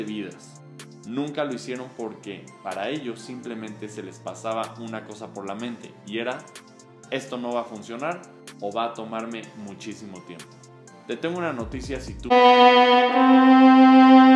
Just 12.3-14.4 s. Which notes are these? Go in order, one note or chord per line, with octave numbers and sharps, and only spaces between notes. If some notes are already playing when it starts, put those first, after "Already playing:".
Already playing: B3
C4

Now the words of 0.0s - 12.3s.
vidas, nunca lo hicieron porque para ellos simplemente se les pasaba una cosa por la mente y era esto no va a funcionar o va a tomarme muchísimo tiempo. Te tengo una noticia si tú